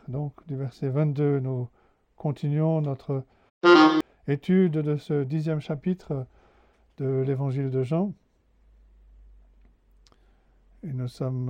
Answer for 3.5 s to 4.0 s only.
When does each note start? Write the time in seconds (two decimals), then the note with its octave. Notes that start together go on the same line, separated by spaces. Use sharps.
3.65 F3
3.75 D#3